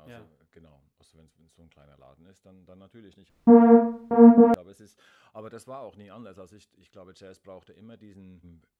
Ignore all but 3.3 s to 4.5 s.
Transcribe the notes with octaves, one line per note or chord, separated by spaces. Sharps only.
A#3
A#3
A#3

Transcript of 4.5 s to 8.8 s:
Aber es ist, aber das war auch nie anders. Also ich, ich glaube, Jazz brauchte immer diesen